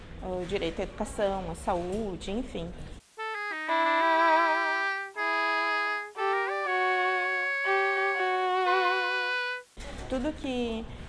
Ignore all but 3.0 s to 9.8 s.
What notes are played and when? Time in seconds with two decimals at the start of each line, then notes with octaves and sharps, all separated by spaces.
3.19 A4
3.35 G#4
3.52 D#4
3.68 D4 E4
3.85 D4
4.02 G4
4.18 G4
5.17 E4 G#4
6.18 G4 A4
6.33 A#4
6.50 D5
6.67 F#4 C#5
7.66 G4
8.16 F#4
8.67 B4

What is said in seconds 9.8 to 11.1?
tudo que